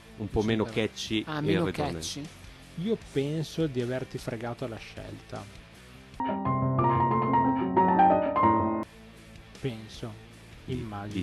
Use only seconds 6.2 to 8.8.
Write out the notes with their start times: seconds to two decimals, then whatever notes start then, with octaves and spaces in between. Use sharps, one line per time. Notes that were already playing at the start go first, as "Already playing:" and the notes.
Already playing: C4 A#5
6.29 G3
6.45 C3 C6
6.62 C3
6.78 A#2 D6
6.84 A#5
6.89 C6
6.95 A#2 A#5
7.11 A3 C6
7.22 C6
7.27 C4
7.33 A#5
7.45 C4
7.61 F#3
7.76 F#3 A#5
7.88 D#4 A5
7.99 G5
8.10 D4 D#5
8.26 D4
8.36 C6
8.43 A2 A#5
8.59 A2